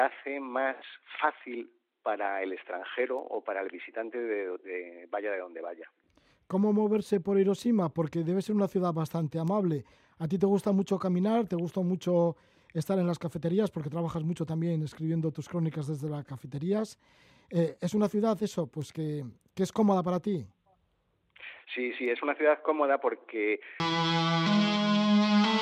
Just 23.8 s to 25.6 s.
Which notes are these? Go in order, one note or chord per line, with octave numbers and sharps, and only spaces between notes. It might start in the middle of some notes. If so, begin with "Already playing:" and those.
Already playing: E3
G#3
A3